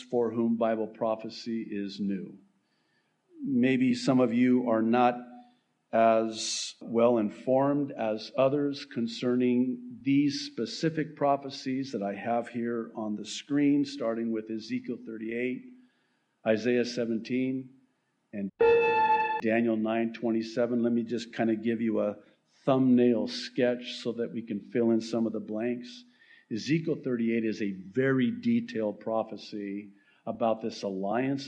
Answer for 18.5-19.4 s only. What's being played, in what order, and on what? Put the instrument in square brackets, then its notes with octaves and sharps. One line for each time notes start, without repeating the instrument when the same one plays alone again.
[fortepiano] A#4 [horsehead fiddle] A5